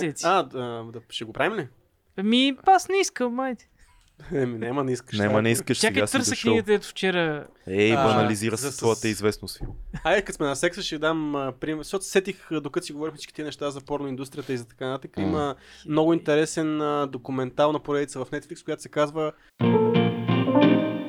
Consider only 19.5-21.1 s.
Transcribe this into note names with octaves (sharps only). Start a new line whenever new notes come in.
A#2 F3 A#3 A#4
A4
A#4
A#2 F3 A#3
A#2 F3 A3 C4 G4
C4
D4
A#2 F3 A3 C4 D#4 G4